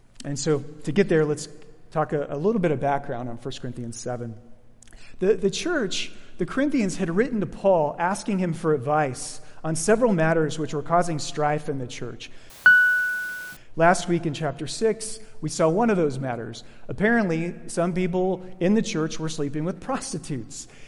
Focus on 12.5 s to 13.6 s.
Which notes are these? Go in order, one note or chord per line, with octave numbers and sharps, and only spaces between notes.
F#6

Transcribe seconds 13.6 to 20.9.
Last week in chapter 6, we saw one of those matters. Apparently, some people in the church were sleeping with prostitutes.